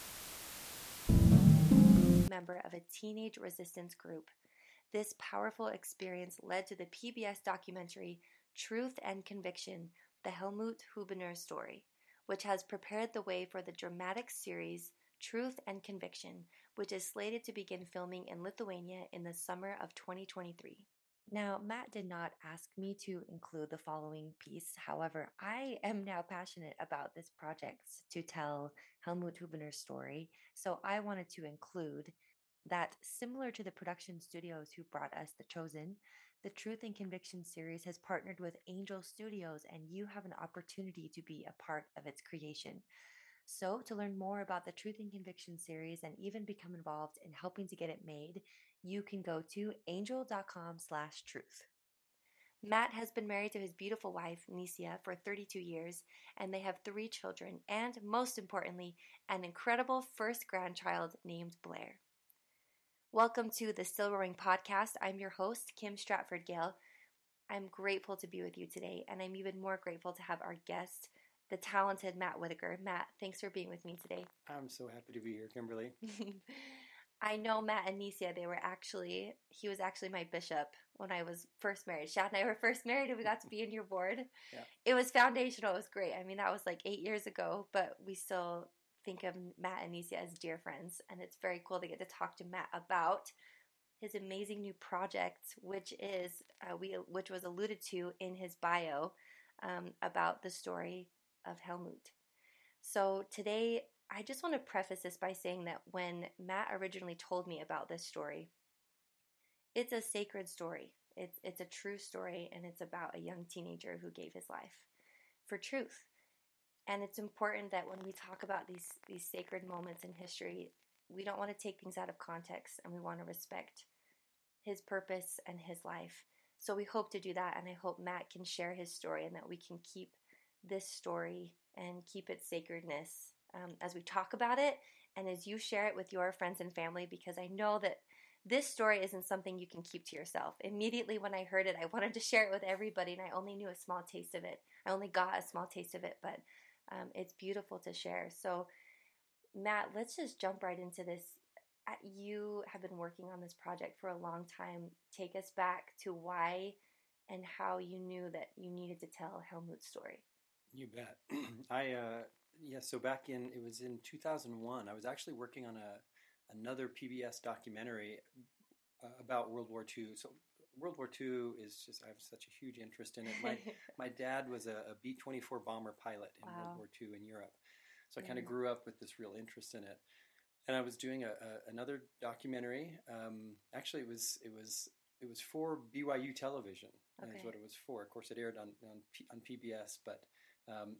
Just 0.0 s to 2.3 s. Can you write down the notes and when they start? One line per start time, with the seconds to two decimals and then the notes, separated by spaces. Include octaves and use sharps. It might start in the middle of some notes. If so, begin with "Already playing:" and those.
1.09 C2 F2 A2 E3
1.31 A2 D3 F#3 A3
1.42 D#3
1.71 F#3 G#3 C4 D4
1.93 G#1 D#3 F3